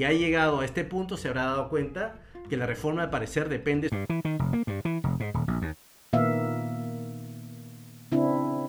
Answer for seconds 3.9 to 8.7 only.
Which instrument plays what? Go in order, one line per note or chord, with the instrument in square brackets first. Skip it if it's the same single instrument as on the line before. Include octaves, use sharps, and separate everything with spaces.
[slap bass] G2
E3
D#3
F1
A#3
G2
E3
F1
G#2
D#1
A#1
D#2
[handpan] A#2 D#3 A#3 B3 E5 F5
C#3 C4 D4 E4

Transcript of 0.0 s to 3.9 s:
ha llegado a este punto, se habrá dado cuenta que la reforma al parecer depende